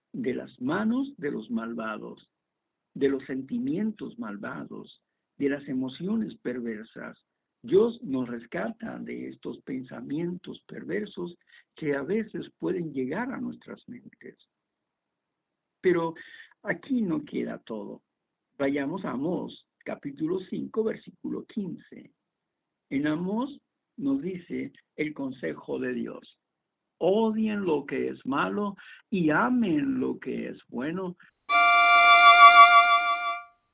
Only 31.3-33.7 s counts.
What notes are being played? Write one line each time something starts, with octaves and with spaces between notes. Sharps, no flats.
F5 D6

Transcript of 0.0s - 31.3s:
de las manos de los malvados, de los sentimientos malvados, de las emociones perversas. Dios nos rescata de estos pensamientos perversos que a veces pueden llegar a nuestras mentes. Pero aquí no queda todo. Vayamos a Amós, capítulo 5, versículo 15. En Amós nos dice el consejo de Dios. Odien lo que es malo y amen lo que es bueno,